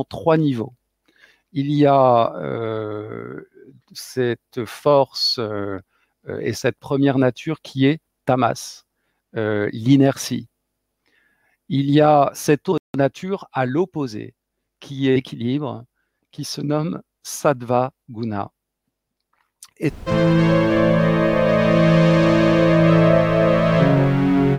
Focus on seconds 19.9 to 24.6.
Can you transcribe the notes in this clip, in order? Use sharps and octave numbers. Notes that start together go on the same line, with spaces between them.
A2 E3 C5
C#5
D5
D#5
D#5
E5
C#3 F#3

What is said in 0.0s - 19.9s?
trois niveaux. Il y a cette force et cette première nature qui est tamas, euh, l'inertie. il y a cette autre nature à l'opposé, qui est équilibre, qui se nomme Sattva Guna. Et